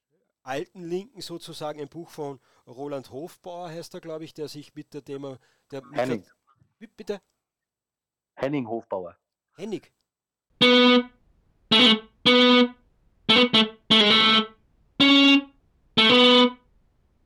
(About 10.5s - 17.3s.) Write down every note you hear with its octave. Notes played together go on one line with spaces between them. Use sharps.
B3
A3
B3
A3
B3
A3
B3
A3
A3
G#3
A3
C#4
A3
B3